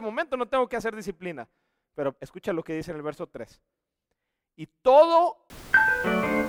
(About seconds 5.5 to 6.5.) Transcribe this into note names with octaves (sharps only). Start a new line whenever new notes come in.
A5 G6
B4
F#3 A3 D5
D3 A3 D#4 C5